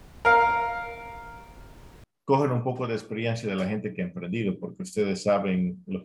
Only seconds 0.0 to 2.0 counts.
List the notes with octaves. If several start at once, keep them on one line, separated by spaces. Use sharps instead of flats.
A#4 F5